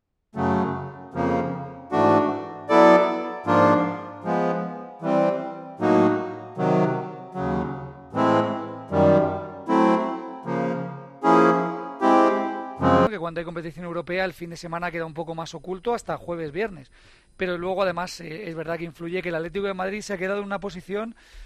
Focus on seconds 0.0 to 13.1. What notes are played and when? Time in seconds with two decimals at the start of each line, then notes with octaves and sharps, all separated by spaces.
0.35 F#2 C#3 F#3 A3
1.14 F2 C#3 F3 A#3
1.91 G#2 E3 A3 D4 F#4
2.69 F#3 B3 E4 A4 D5
3.46 G#2 F3 A#3 D4 F4
4.24 F3 G#3 B3
5.02 E3 G3 C4
5.80 A2 F#3 A#3 D#4 F#4
6.58 C3 D#3 F#3
7.35 D#2 C#3 F#3
8.13 A2 E3 G#3 C4 E4
8.90 F#2 D#3 G3
9.68 F#3 A3 C4 E4
10.45 C#3 F3 A#3
11.23 F3 A#3 C#4 E4 G#4
12.01 G#3 C4 E4 G4
12.79 F#2 C#3 F3 G#3 C4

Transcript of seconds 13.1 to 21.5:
Que cuando hay competición europea, el fin de semana queda un poco más oculto hasta jueves-viernes. Pero luego, además, eh, es verdad que influye que el Atlético de Madrid se ha quedado en una posición